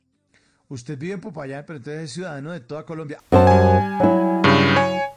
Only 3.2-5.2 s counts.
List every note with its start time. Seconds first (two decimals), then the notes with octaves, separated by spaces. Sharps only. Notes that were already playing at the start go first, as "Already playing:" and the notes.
3.32 F#2 C5 A5
3.47 G3 G#5
4.00 F#3 E4
4.44 G2 C#3
4.76 C#5 G#5